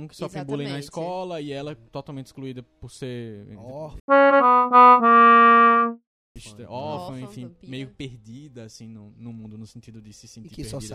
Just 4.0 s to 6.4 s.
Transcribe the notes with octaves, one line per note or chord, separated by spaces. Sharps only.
C#4
C#4
B3
B3
A#3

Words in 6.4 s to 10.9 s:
estra- Órfã, órfã, enfim, vampira. meio perdida, assim, no, no mundo, no sentido de se E sentir que só perdida,